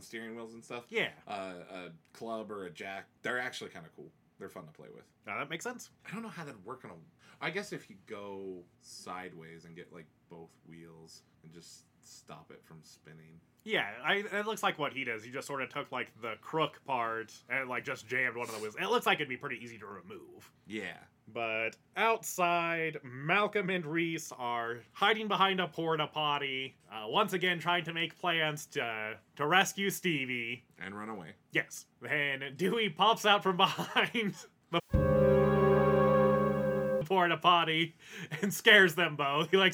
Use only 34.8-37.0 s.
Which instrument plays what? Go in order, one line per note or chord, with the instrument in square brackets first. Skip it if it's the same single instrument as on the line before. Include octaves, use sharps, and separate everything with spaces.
[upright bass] D#2 D3 [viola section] G3 G#3 C#5 [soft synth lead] C5